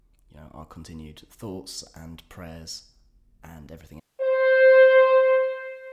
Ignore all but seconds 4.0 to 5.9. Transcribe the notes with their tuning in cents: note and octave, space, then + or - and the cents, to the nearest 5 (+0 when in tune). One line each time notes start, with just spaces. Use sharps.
C5 +0